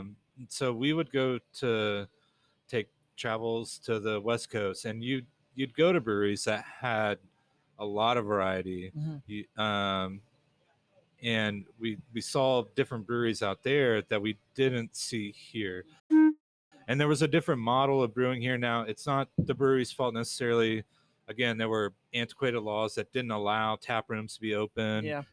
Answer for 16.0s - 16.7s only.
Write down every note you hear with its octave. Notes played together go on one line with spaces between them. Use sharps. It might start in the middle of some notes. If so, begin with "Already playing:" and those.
D#4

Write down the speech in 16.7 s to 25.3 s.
and there was a different model of brewing here. Now it's not the brewery's fault necessarily. Again, there were antiquated laws that didn't allow tap rooms to be open Yeah.